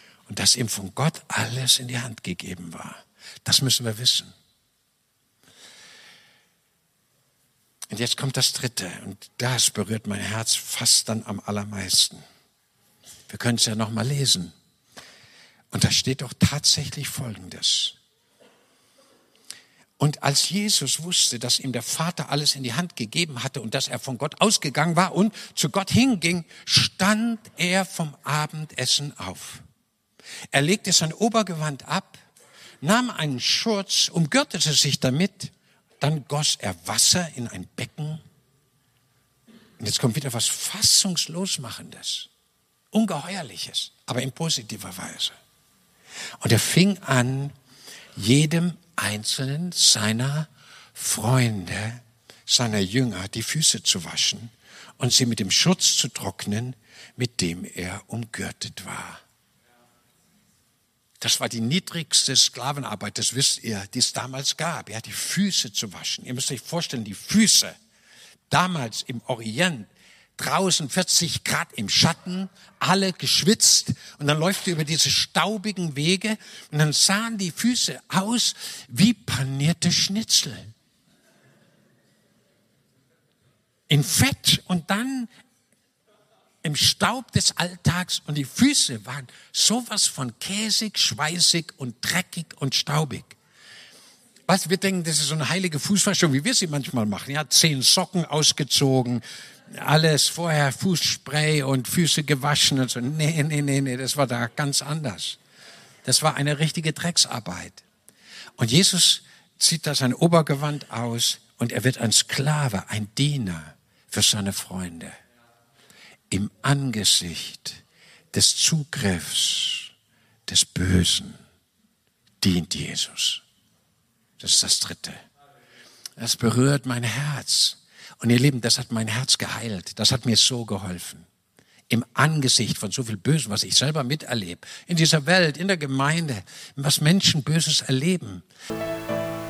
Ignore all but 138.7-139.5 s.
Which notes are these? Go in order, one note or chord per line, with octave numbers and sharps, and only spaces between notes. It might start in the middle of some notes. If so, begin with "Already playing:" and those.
Already playing: A2 E3 A3 E4 A4
E5
A2 E3 A3 E4 D5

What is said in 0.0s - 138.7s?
Und dass ihm von Gott alles in die Hand gegeben war. Das müssen wir wissen. Und jetzt kommt das Dritte. Und das berührt mein Herz fast dann am allermeisten. Wir können es ja noch mal lesen. Und da steht doch tatsächlich Folgendes. Und als Jesus wusste, dass ihm der Vater alles in die Hand gegeben hatte und dass er von Gott ausgegangen war und zu Gott hinging, stand er vom Abendessen auf. Er legte sein Obergewand ab, nahm einen Schurz, umgürtete sich damit, dann goss er Wasser in ein Becken. Und jetzt kommt wieder was Fassungslosmachendes. Ungeheuerliches, aber in positiver Weise. Und er fing an, jedem einzelnen seiner Freunde, seiner Jünger die Füße zu waschen und sie mit dem Schutz zu trocknen, mit dem er umgürtet war. Das war die niedrigste Sklavenarbeit, das wisst ihr, die es damals gab. Hat die Füße zu waschen. Ihr müsst euch vorstellen, die Füße damals im Orient, draußen 40 Grad im Schatten, alle geschwitzt und dann läuft er über diese staubigen Wege und dann sahen die Füße aus wie panierte Schnitzel. In Fett und dann im Staub des Alltags und die Füße waren sowas von käsig, schweißig und dreckig und staubig. Was wir denken, das ist so eine heilige Fußwaschung, wie wir sie manchmal machen. Ja, zehn Socken ausgezogen, alles vorher Fußspray und Füße gewaschen und so. Nee, nee, nee, nee, das war da ganz anders. Das war eine richtige Drecksarbeit. Und Jesus zieht da sein Obergewand aus und er wird ein Sklave, ein Diener für seine Freunde im Angesicht des Zugriffs des Bösen dient Jesus. Das ist das Dritte. Das berührt mein Herz. Und ihr Lieben, das hat mein Herz geheilt. Das hat mir so geholfen. Im Angesicht von so viel Bösen, was ich selber miterlebe, in dieser Welt, in der Gemeinde, was Menschen Böses erleben.